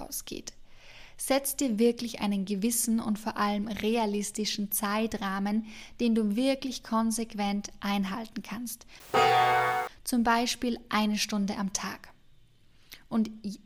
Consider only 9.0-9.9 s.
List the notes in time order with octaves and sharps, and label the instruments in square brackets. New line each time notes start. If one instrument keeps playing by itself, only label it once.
[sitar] B2 A#3 [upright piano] A4 G5 D#6 [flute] F#5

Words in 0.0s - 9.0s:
ausgeht. Setz dir wirklich einen gewissen und vor allem realistischen Zeitrahmen, den du wirklich konsequent einhalten kannst.